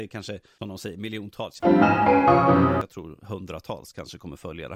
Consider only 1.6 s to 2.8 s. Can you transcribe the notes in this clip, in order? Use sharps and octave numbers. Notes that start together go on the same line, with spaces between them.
G3 C4 D4 F4
G#2 E3 D#5 G#5 F6 E7
C#4 B4 G#5 C7 D7
C#3 F3 C#5 F5 C#6 D#6
F#2 C3 E3 C#4